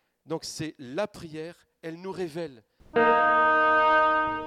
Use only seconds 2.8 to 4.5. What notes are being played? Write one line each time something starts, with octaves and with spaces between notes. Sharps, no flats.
A#3 D#4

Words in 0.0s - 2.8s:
donc c'est la prière, elle nous révèle.